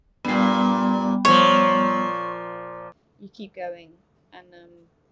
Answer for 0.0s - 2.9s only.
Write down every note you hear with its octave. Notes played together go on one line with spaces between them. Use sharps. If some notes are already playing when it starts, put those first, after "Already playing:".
G2 A#2 G3 B3
A#2 F3 C#5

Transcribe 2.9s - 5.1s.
you keep going, and um,